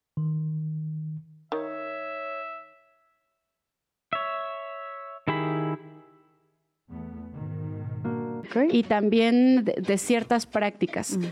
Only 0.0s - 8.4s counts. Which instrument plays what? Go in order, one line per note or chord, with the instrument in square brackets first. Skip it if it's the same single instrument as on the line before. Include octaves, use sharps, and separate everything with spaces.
[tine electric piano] D#3
[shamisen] D#3 [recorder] C#5 [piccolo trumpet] E5
[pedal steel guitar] C#5 E5
D#3 E4 G4 G#4 B5
[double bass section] E2 A3 B3
G#2 B2 D#3
[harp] A#3 D4 F#4